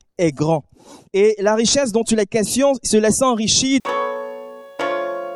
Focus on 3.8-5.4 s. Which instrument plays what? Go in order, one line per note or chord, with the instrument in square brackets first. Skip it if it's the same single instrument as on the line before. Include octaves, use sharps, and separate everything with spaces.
[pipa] F#3 B3 F#4 A4 [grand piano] C#5 C#6
[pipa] F3 A3 D4 F4 [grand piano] C#5 C#6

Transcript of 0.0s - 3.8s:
est grand. Et la richesse dont tu les questions, se laisse enrichir